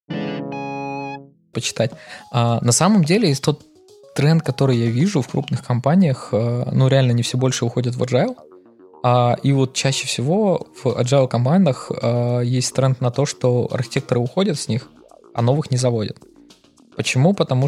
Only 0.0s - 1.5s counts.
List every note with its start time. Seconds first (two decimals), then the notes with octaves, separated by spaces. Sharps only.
0.10 C#3 E3 G#3 D4 A4
0.52 G#5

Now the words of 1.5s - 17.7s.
почитать. А, на самом деле, есть тот тренд, который я вижу в крупных компаниях, э, ну, реально не все больше уходят в agile. А, и вот чаще всего в agile командах а, есть тренд на то, что архитекторы уходят с них, а новых не заводят. Почему? Потому